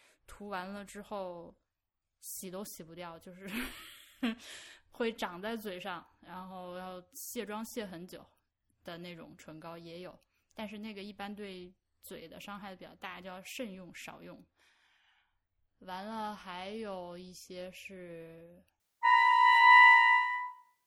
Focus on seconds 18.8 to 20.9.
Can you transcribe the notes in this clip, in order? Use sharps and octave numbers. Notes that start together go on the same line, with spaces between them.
A#5 B5